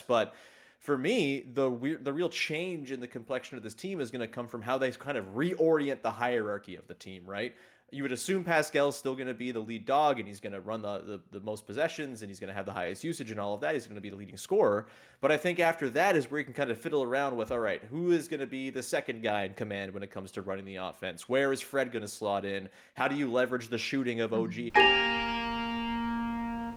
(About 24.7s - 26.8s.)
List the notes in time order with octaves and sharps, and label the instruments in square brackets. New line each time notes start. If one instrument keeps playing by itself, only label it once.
[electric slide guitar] A#3 [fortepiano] G4 G#5 [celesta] A#6 F7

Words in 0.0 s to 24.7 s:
But for me, the weird, the real change in the complexion of this team is going to come from how they kind of reorient the hierarchy of the team, right? You would assume Pascal's still going to be the lead dog and he's going to run the, the, the, most possessions and he's going to have the highest usage and all of that. He's going to be the leading scorer. But I think after that is where you can kind of fiddle around with all right, who is going to be the second guy in command when it comes to running the offense? Where is Fred going to slot in? How do you leverage the shooting of OG mm-hmm.